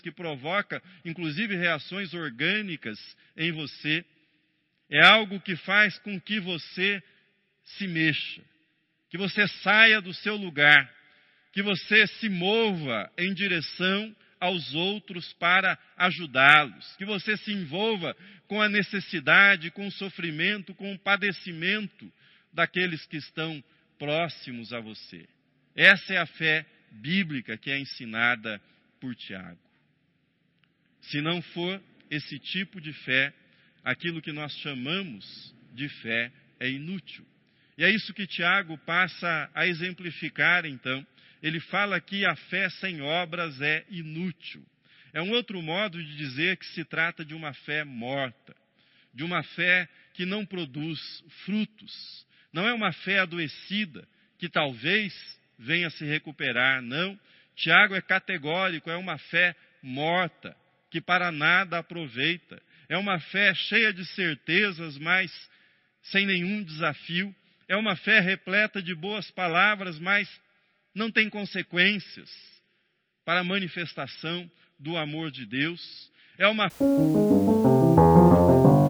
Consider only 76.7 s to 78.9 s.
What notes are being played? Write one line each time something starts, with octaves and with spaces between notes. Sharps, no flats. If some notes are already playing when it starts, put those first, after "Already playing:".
C#4
D#3
G#3
G2
A3
C3
E3
E2
F3
F2
C3
G1